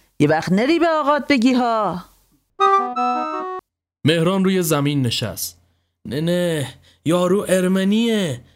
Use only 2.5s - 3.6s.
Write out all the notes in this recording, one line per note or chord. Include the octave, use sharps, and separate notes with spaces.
G4 D#6
D6
B3
B3 E6
D#4
F#4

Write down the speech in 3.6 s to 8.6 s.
مهران روی زمین نشست. نه نه یارو ارمنیه.